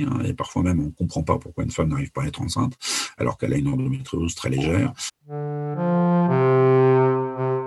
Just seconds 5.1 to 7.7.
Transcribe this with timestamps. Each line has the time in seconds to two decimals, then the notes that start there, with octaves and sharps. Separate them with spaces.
5.24 D3
5.76 F3
6.29 C3
7.33 C3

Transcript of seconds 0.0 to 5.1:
Hein, et parfois même, on ne comprend pas pourquoi une femme n'arrive pas à être enceinte, alors qu'elle a une endométriose très légère.